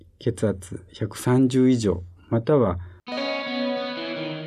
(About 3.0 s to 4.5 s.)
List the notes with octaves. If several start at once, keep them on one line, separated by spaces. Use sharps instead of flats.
B3 D#5
C#4 C#5
B3
B3
E3
D#3